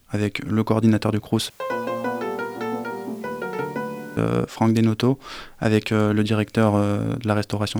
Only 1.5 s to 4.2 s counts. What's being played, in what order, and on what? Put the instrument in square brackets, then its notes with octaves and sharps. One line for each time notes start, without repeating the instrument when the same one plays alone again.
[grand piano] C5
[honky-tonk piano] A#2 [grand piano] B4
[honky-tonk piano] A#2 [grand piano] C5
[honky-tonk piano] B3 [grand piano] B4
[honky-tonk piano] G3 [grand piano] A4
[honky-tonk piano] A#2 [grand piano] A#4
[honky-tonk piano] A#2
[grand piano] A4
[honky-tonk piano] B3
[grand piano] A#4
[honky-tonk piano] G3
A3
[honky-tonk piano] D#2 [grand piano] B4
[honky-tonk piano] F#3 [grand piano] A#4
[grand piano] A4
[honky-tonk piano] D3 [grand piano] A#4
[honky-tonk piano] A3 [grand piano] B4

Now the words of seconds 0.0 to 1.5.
avec le coordinateur du Crous,